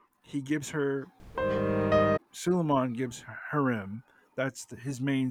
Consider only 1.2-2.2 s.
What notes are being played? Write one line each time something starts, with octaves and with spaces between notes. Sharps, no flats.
G#2 D#3 G3 C5
D#5